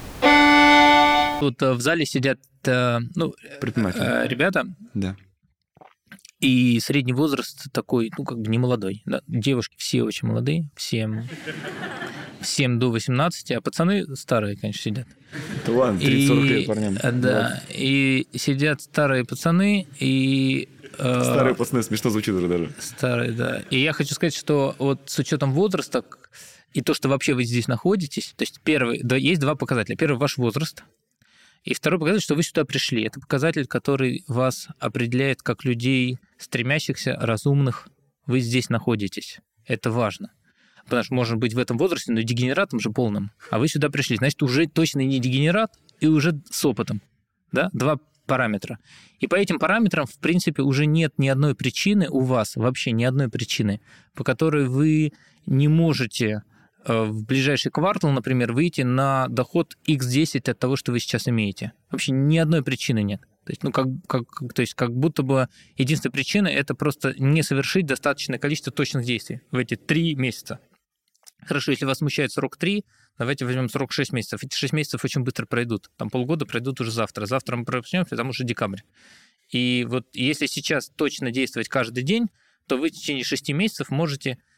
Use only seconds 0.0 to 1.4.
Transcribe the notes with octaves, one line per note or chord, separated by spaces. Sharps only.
D4 F#5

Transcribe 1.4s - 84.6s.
вот э, в зале сидят э, ну, ребята, Да. и средний возраст такой, ну, как бы не молодой. Да? Девушки все очень молодые, всем, всем до 18, а пацаны старые, конечно, сидят. Да ладно, 30-40 лет парням. э, Да, и сидят старые пацаны, и... э, Старые пацаны, смешно звучит уже даже. Старые, да. И я хочу сказать, что вот с учетом возраста и то, что вообще вы здесь находитесь, то есть первый, да, есть два показателя. Первый– ваш возраст, и второй показатель, что вы сюда пришли. Это показатель, который вас определяет как людей, стремящихся, разумных. Вы здесь находитесь. Это важно. Потому что можно быть в этом возрасте, но дегенератом же полным. А вы сюда пришли, значит, уже точно не дегенерат и уже с опытом. Да? Два параметра. И по этим параметрам, в принципе, уже нет ни одной причины у вас, вообще ни одной причины, по которой вы не можете э, в ближайший квартал, например, выйти на доход x10 от того, что вы сейчас имеете. Вообще ни одной причины нет. То есть, ну, как, как, то есть, как будто бы единственная причина– это просто не совершить достаточное количество точных действий в эти три месяца. Хорошо, если вас смущает срок 3, давайте возьмем срок 6 месяцев. Эти 6 месяцев очень быстро пройдут. Там полгода пройдут уже завтра. Завтра мы начнем, потому что декабрь. И вот если сейчас точно действовать каждый день, то вы в течение 6 месяцев можете